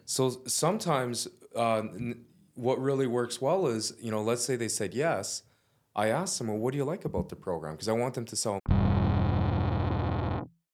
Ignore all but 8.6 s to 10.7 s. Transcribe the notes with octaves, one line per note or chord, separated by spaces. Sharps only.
E1 G2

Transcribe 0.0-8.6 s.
So sometimes uh, what really works well is, you know, let's say they said yes. I ask them, well, what do you like about the program? Because I want them to sell